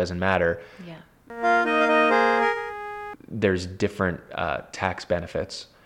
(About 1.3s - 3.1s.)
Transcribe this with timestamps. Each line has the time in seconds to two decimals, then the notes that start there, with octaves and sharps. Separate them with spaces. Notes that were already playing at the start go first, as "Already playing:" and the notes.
Already playing: A#3
1.43 F4 F5
1.65 A#3 D#4 D#5
1.80 F5
1.88 D#4 D#5
2.10 G#4 C5
2.41 A#4
2.56 G#4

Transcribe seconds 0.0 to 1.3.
doesn't matter. yeah